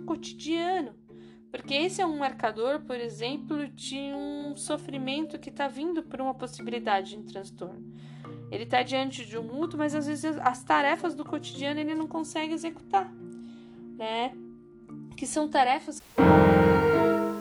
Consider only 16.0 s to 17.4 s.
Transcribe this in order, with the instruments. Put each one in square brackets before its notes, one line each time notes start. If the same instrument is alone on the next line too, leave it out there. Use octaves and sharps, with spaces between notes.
[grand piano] C2 F2 C4 [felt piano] G#2 D#3 [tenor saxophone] A#4
[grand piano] G#3 E4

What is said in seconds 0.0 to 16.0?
cotidiano porque esse é um marcador, por exemplo, de um sofrimento que está vindo por uma possibilidade de transtorno. Ele está diante de um luto, mas às vezes as tarefas do cotidiano ele não consegue executar, né? Que são tarefas